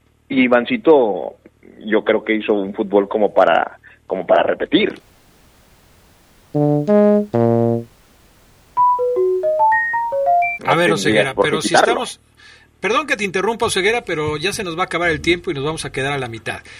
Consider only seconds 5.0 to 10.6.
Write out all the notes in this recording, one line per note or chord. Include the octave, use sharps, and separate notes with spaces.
D3
G#3
A#2
B5
B4
F#4
D#5
A5
A#6
A#5
C#5
F5
D7